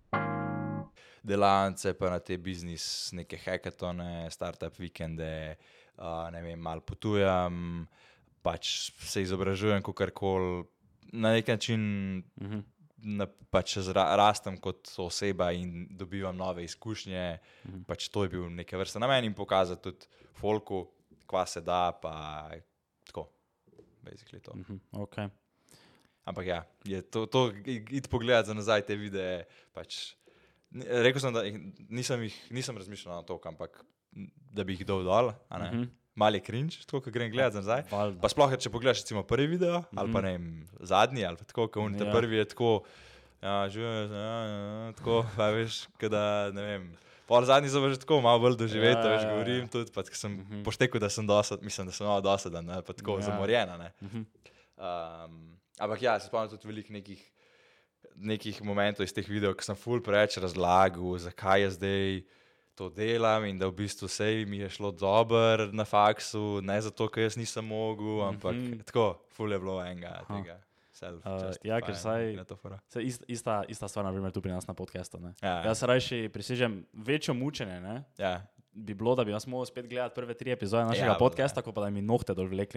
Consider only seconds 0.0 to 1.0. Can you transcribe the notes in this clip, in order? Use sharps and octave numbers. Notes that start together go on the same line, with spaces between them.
G#2 D#3 A#3 C#4 F4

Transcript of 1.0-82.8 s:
delavnice, pa na te biznis, neke hackathone, startup vikende, uh, ne vem, malo potujem, pač se izobražujem, kako koli. Na nek način uh Mhm. -huh. na, pač rastem kot oseba in dobivam nove izkušnje. Uh -huh. pač to je bil neke vrste namen in pokazati tudi folku, kva se da, pa tako. Basically to. Mhm, Okay. Ampak ja, je to, to id pogledat za nazaj te videe. Pač, rekel sem, da jih, nisem, jih, nisem razmišljal na to, ampak da bi jih dol. Uh -huh. Mal je cringe, tako ko grem gledat za nazaj. Valjda. Pa sploh, če pogledaš recimo prvi video, uh -huh. ali pa ne vem, zadnji, ali pa tako, kot Ja. ja. prvi je tako. Ja, živim, ja, ja, tako, pa veš, kada, ne vem. Pol zadnji so pa že tako malo bolj doživeti, Ja, ja, veš, ja, ja. govorim tudi, pa, sem uh -huh. poštekel, da sem dosad, mislim, da sem malo dosadan, ne, pa tako Ja. ja. zamorjena, ne. Uh -huh. um, ampak ja, se spomnim tudi veliko nekih, nekih momentov iz teh videov, ki sem ful preveč razlagal, zakaj jaz zdaj to delam in da v bistvu vse mi je šlo dobro na faksu, ne zato, ker jaz nisem mogel, ampak mm -hmm. tako, ful je bilo enega tega. Uh, ja, ker saj- na to fora. Se ist, ista, ista stvar, naprimer, tu pri nas na podkastu. Ja, ja. Jaz se rajši prisežem večjo mučenje. Ne? Ja, Bi bilo, da bi jaz mogel spet gledati prve tri epizode našega Ja, ja, bo, podcasta, kot pa da bi mi nohte dol vlekli.